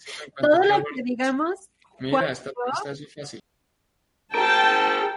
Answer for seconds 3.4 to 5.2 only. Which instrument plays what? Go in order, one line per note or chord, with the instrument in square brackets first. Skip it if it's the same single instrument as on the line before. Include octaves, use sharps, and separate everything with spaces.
[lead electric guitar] G#4 A#4 [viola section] G5 A5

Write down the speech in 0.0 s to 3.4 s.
todo lo que digamos, Mira, Juan, esta, yo- esta es muy fácil.